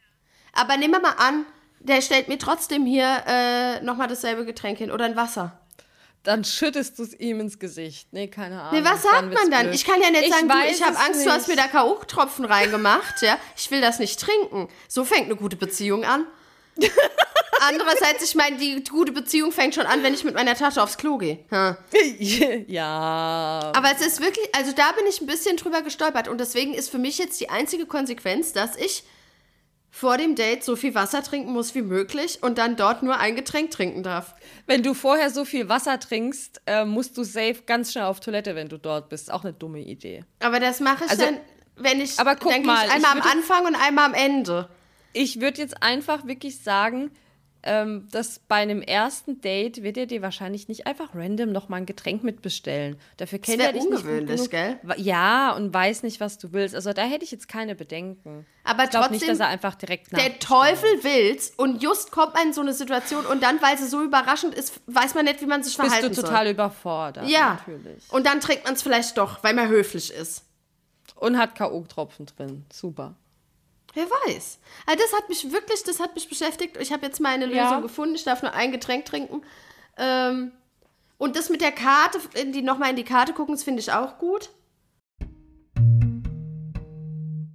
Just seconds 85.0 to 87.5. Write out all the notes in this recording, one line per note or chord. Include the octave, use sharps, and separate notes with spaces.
D#4
A#2
A#3
D#3
D#3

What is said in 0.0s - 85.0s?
Aber nehmen wir mal an, der stellt mir trotzdem hier äh, nochmal dasselbe Getränk hin oder ein Wasser. Dann schüttest du es ihm ins Gesicht. Nee, keine Ahnung. Nee, was sagt wird's man dann? blöd. Ich kann ja nicht sagen, du, ich habe Angst, du hast mir nicht. da K.O.-Tropfen reingemacht, ja. Ich will das nicht trinken. So fängt eine gute Beziehung an. Andererseits, ich meine, die gute Beziehung fängt schon an, wenn ich mit meiner Tasche aufs Klo gehe. Hm. ja. Aber es ist wirklich, also da bin ich ein bisschen drüber gestolpert und deswegen ist für mich jetzt die einzige Konsequenz, dass ich vor dem Date so viel Wasser trinken muss wie möglich und dann dort nur ein Getränk trinken darf. Wenn du vorher so viel Wasser trinkst, äh, musst du safe ganz schnell auf Toilette, wenn du dort bist. Auch eine dumme Idee. Aber das mache ich Also- dann, wenn ich, Aber guck mal, ich ich einmal am würde- Anfang und einmal am Ende. Ich würde jetzt einfach wirklich sagen, ähm, dass bei einem ersten Date wird er dir wahrscheinlich nicht einfach random noch mal ein Getränk mitbestellen. Dafür kennt er dich nicht ungewöhnlich, genug. gell? Ja, und weiß nicht, was du willst. Also da hätte ich jetzt keine Bedenken. Aber ich trotzdem, nicht, dass er einfach direkt der Teufel will's und just kommt man in so eine Situation und dann, weil sie so überraschend ist, weiß man nicht, wie man sich bist verhalten du soll. total überfordert. Ja, Natürlich. und dann trinkt man es vielleicht doch, weil man höflich ist. Und hat K.O.-Tropfen drin. Super. Wer weiß. Also das hat mich wirklich, das hat mich beschäftigt. Ich habe jetzt meine Lösung Ja. gefunden. Ich darf nur ein Getränk trinken. Ähm, und das mit der Karte, in die, nochmal in die Karte gucken, das finde ich auch gut.